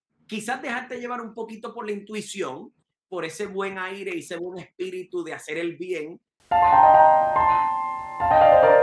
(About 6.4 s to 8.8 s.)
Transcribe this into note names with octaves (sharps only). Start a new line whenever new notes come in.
F5 A5
A5 C6
G5 A#5
D#5 G5
G5 A#5
A5 C6
F5 A5
D#5 G5
D5 F5
C5 D#5
A#4 D5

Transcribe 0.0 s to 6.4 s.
quizás dejarte llevar un poquito por la intuición, por ese buen aire y ese buen espíritu de hacer el bien